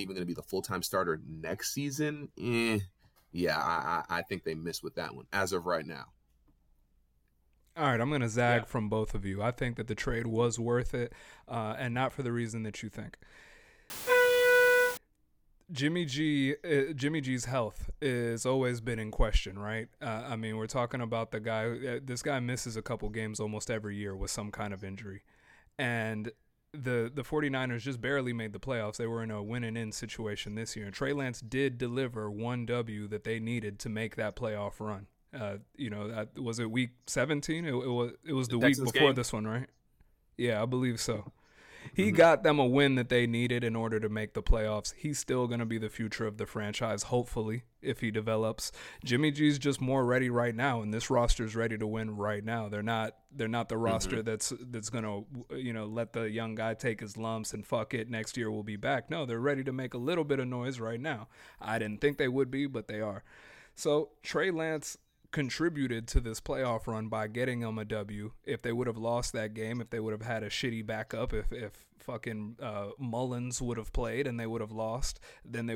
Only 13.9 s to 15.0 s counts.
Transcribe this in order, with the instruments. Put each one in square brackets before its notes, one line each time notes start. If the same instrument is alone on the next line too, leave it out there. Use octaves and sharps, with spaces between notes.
[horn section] B4